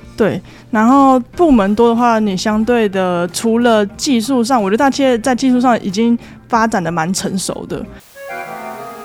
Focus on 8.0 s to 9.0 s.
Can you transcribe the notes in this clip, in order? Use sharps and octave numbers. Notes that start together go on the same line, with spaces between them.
C#5
B2 E3 B4 F5 G5
C3 E3 A3 B3
A#3 G#4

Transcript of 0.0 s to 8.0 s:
对。然后部门多的话，你相对的除了技术上，我觉得大企业在技术上已经发展的蛮成熟的。